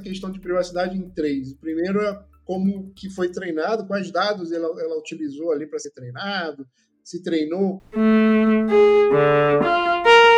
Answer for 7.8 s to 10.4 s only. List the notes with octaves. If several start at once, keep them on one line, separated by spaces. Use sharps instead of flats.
A3
G#4
D3
F4
A#4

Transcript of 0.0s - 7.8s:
questão de privacidade em três. O primeiro é como que foi treinado, quais dados ela, ela utilizou ali para ser treinado, se treinou